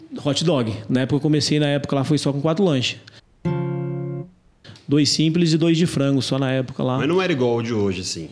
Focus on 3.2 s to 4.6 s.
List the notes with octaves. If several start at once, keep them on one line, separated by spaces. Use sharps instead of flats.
C#3 F3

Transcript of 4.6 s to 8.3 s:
Dois simples e dois de frango, só na época lá. Mas não era igual o de hoje, assim.